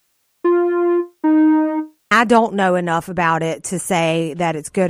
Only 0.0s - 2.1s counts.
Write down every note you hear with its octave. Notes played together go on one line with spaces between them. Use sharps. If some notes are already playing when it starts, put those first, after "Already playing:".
F4
D#4